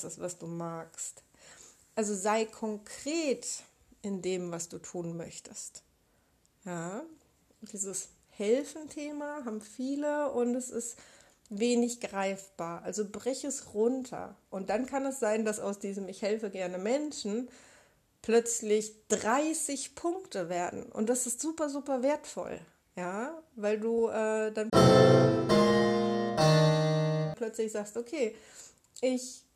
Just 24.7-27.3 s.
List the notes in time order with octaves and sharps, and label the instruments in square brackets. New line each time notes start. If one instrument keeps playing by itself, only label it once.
[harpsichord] B1 A2 C3 A4
A#2 G#3
D#3 D4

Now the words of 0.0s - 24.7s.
ist, was du magst. Also sei konkret in dem, was du tun möchtest. Ja, dieses Helfen-Thema haben viele und es ist wenig greifbar. Also brech es runter. Und dann kann es sein, dass aus diesem Ich helfe gerne Menschen plötzlich 30 Punkte werden. Und das ist super, super wertvoll. Ja, weil du äh, dann